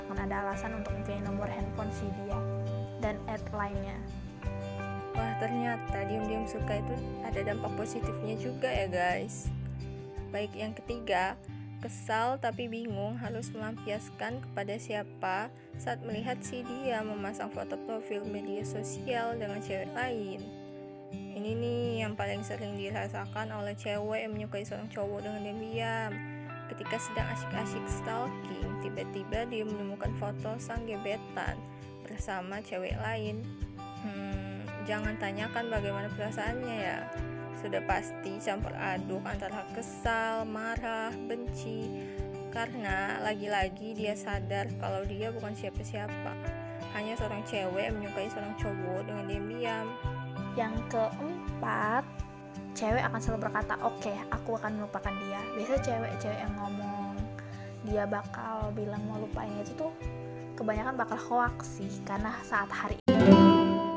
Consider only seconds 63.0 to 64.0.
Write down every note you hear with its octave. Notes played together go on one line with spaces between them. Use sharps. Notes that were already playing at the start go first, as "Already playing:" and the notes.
C4
A3
B2
G3
E4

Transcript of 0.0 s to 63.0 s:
akan ada alasan untuk mempunyai nomor handphone si dia dan add lainnya. Wah ternyata diam-diam suka itu ada dampak positifnya juga ya guys Baik yang ketiga Kesal tapi bingung harus melampiaskan kepada siapa saat melihat si dia memasang foto profil media sosial dengan cewek lain. Ini nih yang paling sering dirasakan oleh cewek yang menyukai seorang cowok dengan diam-diam Ketika sedang asyik-asyik stalking, tiba-tiba dia menemukan foto sang gebetan bersama cewek lain. Hmm, jangan tanyakan bagaimana perasaannya ya. Sudah pasti campur aduk antara kesal, marah, benci. Karena lagi-lagi dia sadar kalau dia bukan siapa-siapa. Hanya seorang cewek yang menyukai seorang cowok dengan diam-diam. Yang keempat, cewek akan selalu berkata, "Oke, aku akan melupakan dia." Biasa cewek-cewek yang ngomong dia bakal bilang mau lupain itu tuh kebanyakan bakal hoax sih, karena saat hari